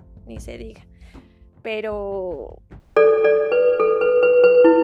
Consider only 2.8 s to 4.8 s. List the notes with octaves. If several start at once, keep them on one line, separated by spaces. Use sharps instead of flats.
A4 D5
A4 D5
B4
A4
B4
B4
B4
E4